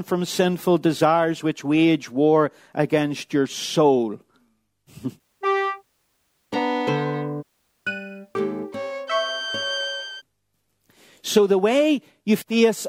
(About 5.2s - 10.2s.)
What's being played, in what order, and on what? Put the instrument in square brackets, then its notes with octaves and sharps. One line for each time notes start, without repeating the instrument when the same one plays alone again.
[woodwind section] G4
[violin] B3 [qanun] D4 A#5
[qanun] D3 C5
[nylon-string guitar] G3 [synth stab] F#6 D#7
[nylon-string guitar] D#2 G#3 A4 [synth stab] G4
[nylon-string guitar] C4 [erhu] C#5
[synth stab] E5 C#6 [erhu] G6
[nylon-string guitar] C#5